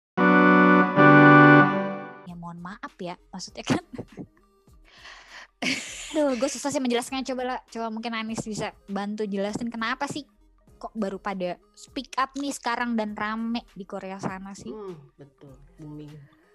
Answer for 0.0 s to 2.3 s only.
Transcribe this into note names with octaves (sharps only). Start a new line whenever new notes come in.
F#3 B3 D4
D3 G3 B3 D4 F#4